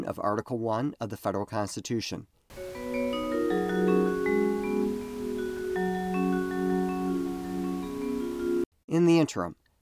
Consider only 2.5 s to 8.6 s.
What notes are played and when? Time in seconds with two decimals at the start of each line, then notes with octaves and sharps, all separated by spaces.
2.56 F#4 C#5
2.75 B3 B4
2.94 B3 C#5
3.13 D#4 C#5
3.31 F4 A#4
3.50 F#3 G#4
3.69 F#3 F#4
3.88 C#4 G#4
4.06 F#4
4.26 G#3
4.44 G#3
4.64 B3
4.82 B3 G#4
5.01 B3
5.20 F#4
5.38 F#4
5.57 F#4
5.76 F#3
5.95 F#3
6.14 C#4
6.32 F#4
6.51 F#3
6.70 F#3
6.89 C#4
7.08 F4
7.26 F#3
7.45 F#3
7.64 C#4
7.82 B3 G#4
8.02 B3
8.20 F4
8.40 F4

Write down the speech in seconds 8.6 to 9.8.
In the interim,